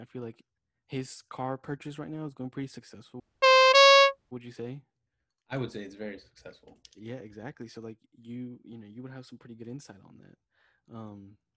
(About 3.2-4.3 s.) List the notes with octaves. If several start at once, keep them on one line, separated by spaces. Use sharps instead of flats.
C5
C#5